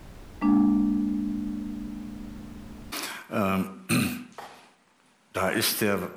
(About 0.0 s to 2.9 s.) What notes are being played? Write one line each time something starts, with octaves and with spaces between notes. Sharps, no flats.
G#3 A#3 D4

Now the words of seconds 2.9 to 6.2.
Ähm, da ist der